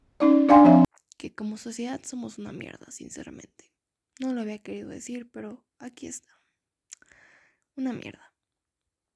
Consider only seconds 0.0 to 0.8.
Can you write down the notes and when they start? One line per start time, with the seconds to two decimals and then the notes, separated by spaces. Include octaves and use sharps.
0.20 C#4 D#4 D5
0.49 D4 D5 F5 G5 G#5 C6
0.64 F3 C4 C#5 E5